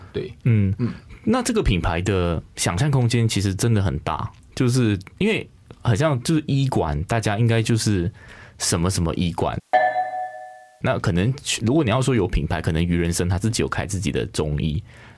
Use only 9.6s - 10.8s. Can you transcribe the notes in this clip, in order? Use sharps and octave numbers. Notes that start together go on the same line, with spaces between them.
D#5 F#5